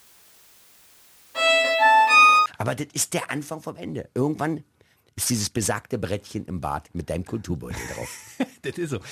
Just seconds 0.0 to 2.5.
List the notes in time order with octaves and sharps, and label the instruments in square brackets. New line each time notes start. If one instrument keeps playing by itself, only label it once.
[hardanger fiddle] E5
A5
D#6